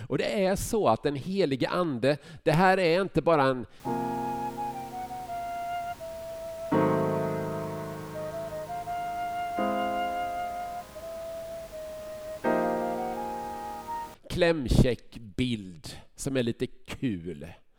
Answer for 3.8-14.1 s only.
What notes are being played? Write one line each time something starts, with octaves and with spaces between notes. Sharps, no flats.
C3 F3 A#3 G#5
G#5
G5
F#5
F#5
F5
E5
G#2 D#3 F#3 A3 C4
D#5
E5
D#5
F5
F5
G#3 C4 E4
D#5
E5
D#5
F3 A#3 D#4 G4 C5 E5
F5
F5
F#5
G#5
A#5